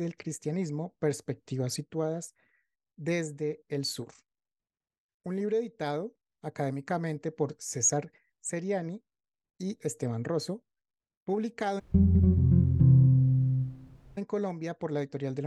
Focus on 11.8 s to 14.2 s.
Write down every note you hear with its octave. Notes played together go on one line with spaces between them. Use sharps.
F2 G3
G3
F#3
C3
F3
C3 E3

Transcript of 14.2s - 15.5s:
en Colombia por la editorial de la